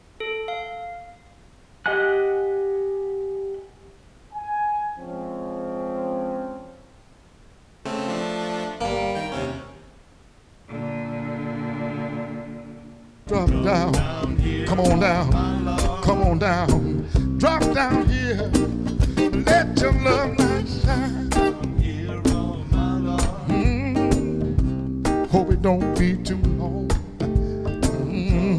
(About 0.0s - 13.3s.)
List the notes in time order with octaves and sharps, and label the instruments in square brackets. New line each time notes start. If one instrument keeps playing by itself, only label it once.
[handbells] A4
F5
[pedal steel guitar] G4 D#5 F#5 G#5 F#6
[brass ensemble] G#5
F3 G#3 C4 C#4
[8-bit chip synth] C#3 A3 C4
F3 A3 D4
[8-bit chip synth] G1 G3 [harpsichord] A#3
[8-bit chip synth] D#3 G5
D#2 C3 C#4
[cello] A#2 D3